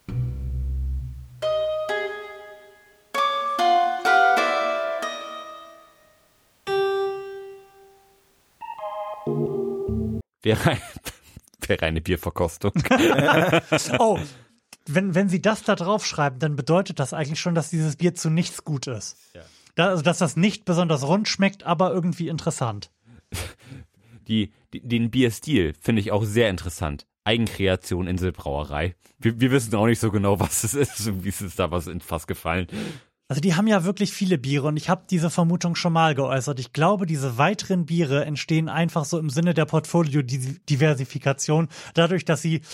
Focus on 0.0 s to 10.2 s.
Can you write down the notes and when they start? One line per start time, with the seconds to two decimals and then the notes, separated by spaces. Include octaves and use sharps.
0.09 C2 B2
1.42 D#5
1.89 G#4
3.14 C#5 D6
3.59 F4 F#5 C6
4.05 G4 B4 F5 F#5
4.37 E4 C5 D5 E5
5.02 D#5
6.67 G4
8.61 A5 A#5
8.78 D#5 G#5 C6
9.27 D3 A#3 F4 G#4
9.47 G4
9.88 D#2 A2 A3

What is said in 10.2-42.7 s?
wäre, ein, wäre eine Bierverkostung. Oh, wenn, wenn Sie das da draufschreiben, dann bedeutet das eigentlich schon, dass dieses Bier zu nichts gut ist. Ja. Da, also, dass das nicht besonders rund schmeckt, aber irgendwie interessant. Die, die, den Bierstil finde ich auch sehr interessant. Eigenkreation Inselbrauerei. Wir, wir wissen auch nicht so genau, was es ist. Irgendwie ist es da was ins Fass gefallen. Also die haben ja wirklich viele Biere und ich habe diese Vermutung schon mal geäußert. Ich glaube, diese weiteren Biere entstehen einfach so im Sinne der Portfolio-Diversifikation, dadurch, dass sie